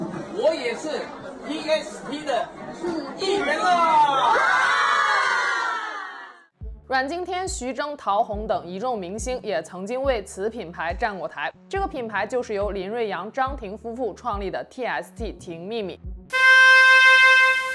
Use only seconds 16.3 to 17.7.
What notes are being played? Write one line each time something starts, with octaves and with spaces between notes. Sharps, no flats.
C5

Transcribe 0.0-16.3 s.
我也是 PSP 的 一员了。阮经天、徐峥、陶虹等一众明星也曾经为此品牌站过台。这个品牌就是由林瑞阳、张庭夫妇创立的 TST 婷秘密。